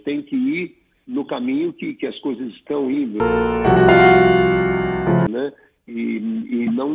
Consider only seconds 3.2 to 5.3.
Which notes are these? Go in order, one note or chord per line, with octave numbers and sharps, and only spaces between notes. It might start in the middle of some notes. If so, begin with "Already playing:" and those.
Already playing: A#1 A#2 A#3 F4 F#4 A4 A#4 A5
C2 C3 F3 F#4 F#5
F#4 F#5
F4 F5
F#4 F#5
C#3 F3 A3